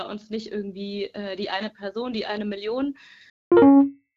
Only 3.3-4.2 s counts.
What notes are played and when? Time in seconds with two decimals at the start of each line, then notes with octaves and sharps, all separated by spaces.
3.52 F4
3.57 A#4
3.62 C#4